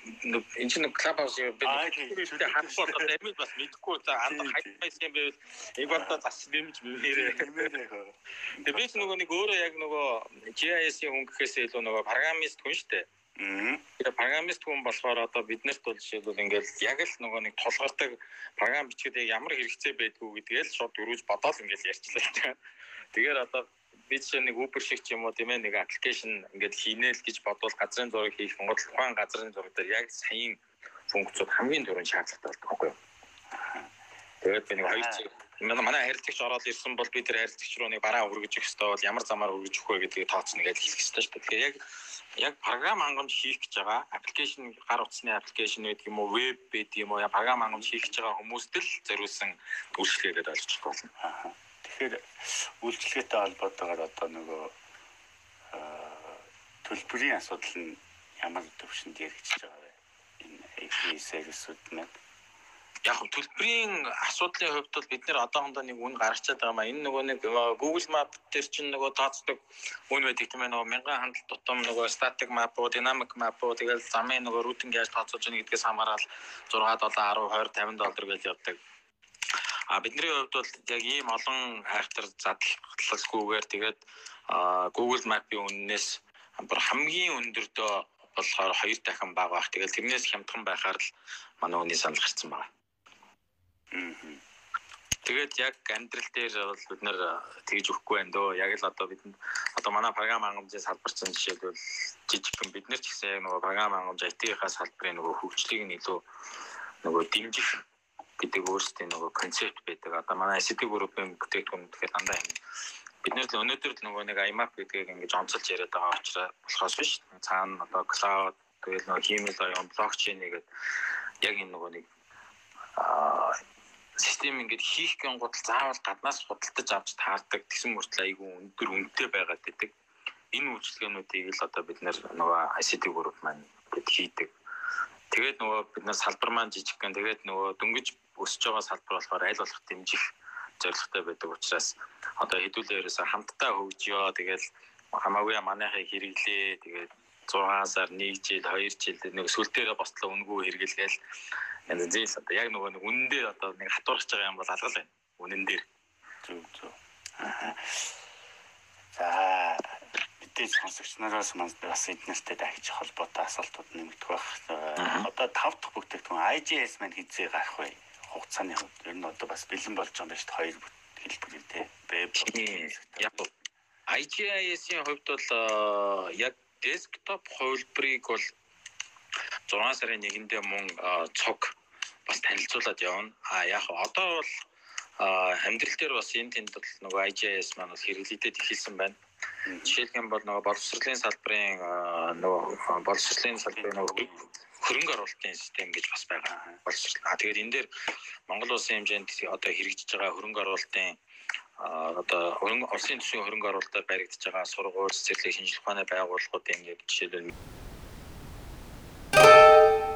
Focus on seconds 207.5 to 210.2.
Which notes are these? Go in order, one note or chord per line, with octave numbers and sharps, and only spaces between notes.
G4 A4 D#5 G5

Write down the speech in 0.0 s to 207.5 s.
энэ чинь клуб хаус би хэлтэй хандсан бол амид бас мэдэхгүй за анд хайсан юм байвал яг одоо зас нэмж мээрээ. Тэгээ би нөгөө нэг өөрөө яг нөгөө GIS-ийн хүн гэхээсээ илүү нөгөө программист хүн шүү дээ. Тэгээ программист хүн болохоор одоо биднэрт бол жишээлбэл ингээд яг л нөгөө нэг тулгардаг програм бичгээд ямар хэрэгцээ байдгүй гэдгээл шууд дөрүүж бодоод ингээд ярьчлаа. Тэгэхээр одоо би чинь нэг Uber шиг ч юм уу тийм ээ нэг аппликейшн ингээд хийнэл гэж бодвол газрын зураг хийх гол тухайн газрын зураг дээр яг саяын функцууд хамгийн түрүүнд шаардлагатай болдог байхгүй юу. Тэгээд би нэг хоёр чиг манай харилцагч ороод ирсэн бол би тэр харилцагч руу нэг бараа өргөж өгөх ёстой бол ямар замаар өргөж өгөх вэ гэдгийг тооцно гэж хэлэх ёстой шүү дээ. Тэгэхээр яг яг програм хангамж хийх гэж байгаа аппликейшн гар утасны аппликейшн гэдэг юм уу веб гэдэг юм уу програм хангамж хийх гэж байгаа хүмүүст л зориулсан үйлчлэгээ гэдээ ойлгож болно. Тэгэхээр үйлчлэгээтэй холбоотойгоор одоо нөгөө төлбөрийн асуудал нь ямар төвшөнд яригдчихэж байгаа вэ? Энэ API сервисүүд маань яг хөө төлбөрийн асуудлын хувьд бол бид нэр одоохондоо нэг үн гаргачаад байгаа маа. Энэ нөгөө нэг Google Map дээр чинь нөгөө тооцдог үн байдаг тийм ээ нөгөө мянган хандлт тутам нөгөө static map уу, dynamic map уу тэгэл замын нөгөө routing яаж тооцоож байгаа гэдгээс хамаарал 6 7 10 20 50 доллар гэж явдаг. А бидний хувьд бол яг ийм олон хайртар задлалгүйгээр тэгээд Google Map-ийн үннээс хамгийн өндөрдөө болохоор хоёр дахин бага байх. Тэгээд тэрнээс хямдхан байхаар л манай үний санал гарсан байна. Тэгээд яг амьдрал дээр бол бид нэр тэгж өгөхгүй байна дөө. Яг л одоо бид одоо манай програм хангамжийн салбарчин жишээлбэл жижигхэн бид нар ч гэсэн яг нөгөө програм хангамж IT-ийнхаа салбарын нөгөө хөгжлийг нь илүү нөгөө дэмжих гэдэг өөрсдийн нөгөө концепт байдаг. Одоо манай ICT группийн бүтээгдэхүүн тэгэхээр дандаа юм бид нэр л өнөөдөр л нөгөө нэг IMAP гэдгийг ингэж онцолж яриад байгаа учраас болохоос биш. Цаана одоо cloud тэгэл нөгөө хиймэл оюун блокчейн гэдэг яг энэ нөгөө нэг аа систем ингээд хийх гэн гутал заавал гаднаас худалдаж авч таардаг гэсэн мөртлөө айгүй өндөр үнэтэй байгаад байдаг. Энэ үйлчлэгээнүүдийг л одоо бид нөгөө ICT group маань бид хийдэг. Тэгээд нөгөө бид нар салбар маань жижиг гэн тэгээд нөгөө дөнгөж өсөж байгаа салбар болохоор аль болох дэмжих зорилготой байдаг учраас одоо хэдүүлээрээс хамтдаа хөгжиё тэгэл хамаагүй манайхыг хэрэглээ тэгээд 6 сар 1 жил 2 жил нэг сүлтээрээ бослоо үнгүй хэрэглэгээл янз зээл одоо яг нөгөө нэг үнэн дээр одоо нэг хатуурч байгаа юм бол алгал байна. Үнэн дээр. Зөв зөв. За мэдээж сонсогч нараас маань бас эднэртэй дахиж холбоотой асуултууд нэмэгдэх байх. Одоо тав дахь бүтээгдэхүүн IGS маань хизээ гарах вэ? Хугацааны хувьд ер нь одоо бас бэлэн болж байгаа юм байна шүү дээ. Хоёр хэлбэр тий. Веб. Яг IGS-ийн хувьд бол яг десктоп хувилбарыг бол 6 сарын 1-нд мөн цог бас танилцуулаад явна. А яг одоо бол амьдрал дээр бас энэ тэнд бол нөгөө IGS маань бас хэрэглэгдээд эхэлсэн байна. Жишээлх юм бол нөгөө боловсролын салбарын нөгөө боловсролын салбарын нөгөө хөрөнгө оруулалтын систем гэж бас байгаа. Боловсрол. А тэгээд энэ дээр Монгол улсын хэмжээнд одоо хэрэгжиж байгаа хөрөнгө оруулалтын одоо хөрөнгө улсын төсвийн хөрөнгө оруулалтаар баригдаж байгаа сургууль, цэцэрлэг шинжилгээ ухааны байгууллагуудын ингээд жишээлбэл